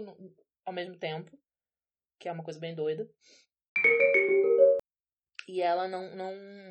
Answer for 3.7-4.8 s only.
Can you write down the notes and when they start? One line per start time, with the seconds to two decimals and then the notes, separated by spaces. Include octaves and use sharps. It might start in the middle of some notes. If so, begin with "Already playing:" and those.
3.76 D7
3.84 A#4 C#7
4.00 C#5 D7
4.14 G4 C#7
4.28 G4
4.44 A#4
4.58 C#5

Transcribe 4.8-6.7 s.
E ela não, não